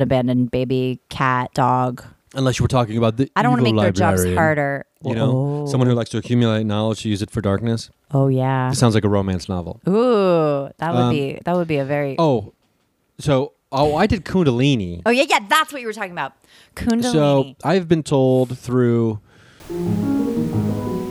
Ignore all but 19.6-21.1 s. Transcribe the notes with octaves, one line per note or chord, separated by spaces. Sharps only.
F3
G#2
C#4
A#3
D#3
G#2
B3
F#3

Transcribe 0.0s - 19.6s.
abandoned baby, cat, dog. Unless you were talking about the I don't want to make their jobs librarian. harder. You know, oh. someone who likes to accumulate knowledge to use it for darkness. Oh yeah. It sounds like a romance novel. Ooh, that would Um, be that would be a very. Oh, so oh, I did Kundalini. Oh yeah, yeah, that's what you were talking about. Kundalini. So I've been told through